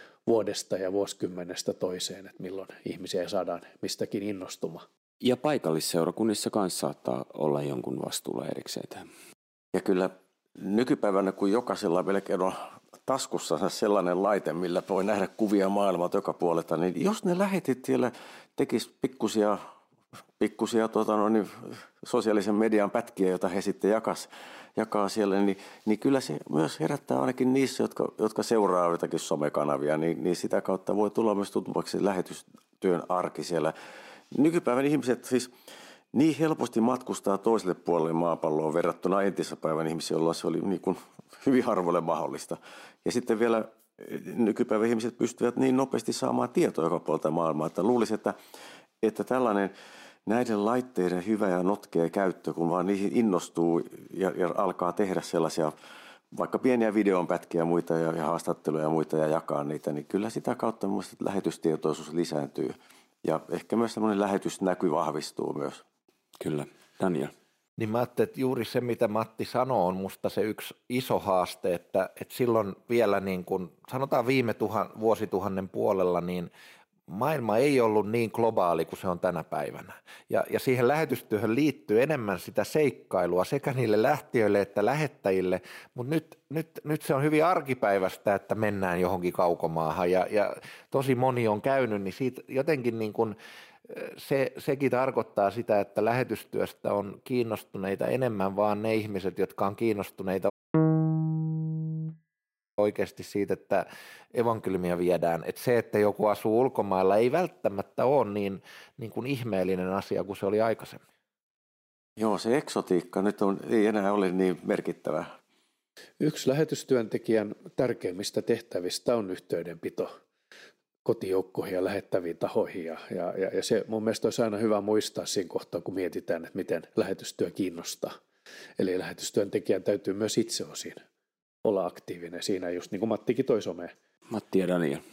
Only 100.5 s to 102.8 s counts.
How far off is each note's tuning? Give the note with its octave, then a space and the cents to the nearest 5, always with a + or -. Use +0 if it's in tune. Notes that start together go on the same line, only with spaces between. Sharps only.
D#3 +35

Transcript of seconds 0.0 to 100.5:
vuodesta ja vuosikymmenestä toiseen, että milloin ihmisiä saadaan mistäkin innostumaan. Ja paikallisseurakunnissa kanssa saattaa olla jonkun vastuulla erikseen. Ja kyllä nykypäivänä, kun jokaisella melkein on taskussa sellainen laite, millä voi nähdä kuvia maailmalta joka puolelta, niin jos ne lähetit siellä tekisi pikkusia, pikkusia tuota, no niin, sosiaalisen median pätkiä, joita he sitten jakas, jakaa siellä, niin, niin kyllä se myös herättää ainakin niissä, jotka, jotka seuraa jotakin somekanavia, niin, niin sitä kautta voi tulla myös tutumaksi lähetystyön arki siellä Nykypäivän ihmiset siis niin helposti matkustaa toiselle puolelle maapalloa verrattuna päivän ihmisiä, joilla se oli niin kuin hyvin harvoille mahdollista. Ja sitten vielä eh, nykypäivän ihmiset pystyvät niin nopeasti saamaan tietoa joka puolta maailmaa, että luulisi, että, että tällainen näiden laitteiden hyvä ja notkea käyttö, kun vaan niihin innostuu ja, ja alkaa tehdä sellaisia vaikka pieniä videonpätkiä muita ja, ja haastatteluja ja muita ja jakaa niitä, niin kyllä sitä kautta minusta lähetystietoisuus lisääntyy– ja ehkä myös semmoinen lähetysnäky vahvistuu myös. Kyllä. Daniel. Niin mä ajattelin, että juuri se, mitä Matti sanoo, on musta se yksi iso haaste, että, että silloin vielä niin kuin, sanotaan viime tuhan, vuosituhannen puolella, niin maailma ei ollut niin globaali kuin se on tänä päivänä. Ja, ja siihen lähetystyöhön liittyy enemmän sitä seikkailua sekä niille lähtiöille että lähettäjille, mutta nyt, nyt, nyt se on hyvin arkipäivästä, että mennään johonkin kaukomaahan ja, ja tosi moni on käynyt, niin siitä jotenkin niin kuin se, sekin tarkoittaa sitä, että lähetystyöstä on kiinnostuneita enemmän vaan ne ihmiset, jotka on kiinnostuneita